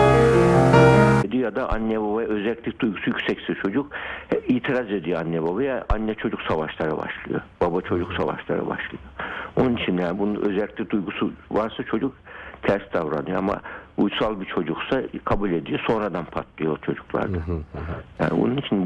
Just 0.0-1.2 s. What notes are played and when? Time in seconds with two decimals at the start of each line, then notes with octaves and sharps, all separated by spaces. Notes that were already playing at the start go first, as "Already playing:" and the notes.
Already playing: C2 G#4 G#5
0.13 A#3
0.33 F3
0.53 C3
0.73 C2 A#4 A#5
0.94 G#3